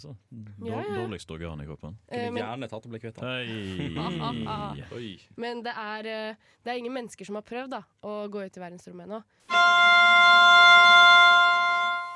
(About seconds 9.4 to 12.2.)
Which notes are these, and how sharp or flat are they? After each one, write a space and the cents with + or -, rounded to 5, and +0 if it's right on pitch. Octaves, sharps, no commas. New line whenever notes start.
F5 +0 C6 +0